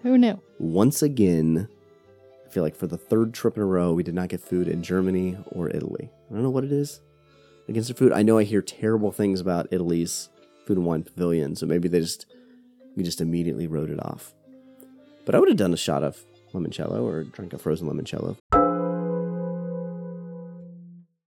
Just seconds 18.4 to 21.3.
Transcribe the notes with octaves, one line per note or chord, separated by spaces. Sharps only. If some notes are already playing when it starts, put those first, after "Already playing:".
F3 D4 G#4 B4 C5 F5 E6